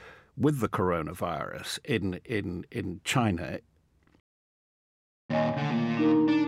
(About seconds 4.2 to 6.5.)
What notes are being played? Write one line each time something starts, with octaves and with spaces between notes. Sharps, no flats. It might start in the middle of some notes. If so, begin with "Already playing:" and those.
D#2 A#2 C#5 D#5 G#5
D3 D#3 A3 A4
A#2
D4 D#4 A#4
A#2 D4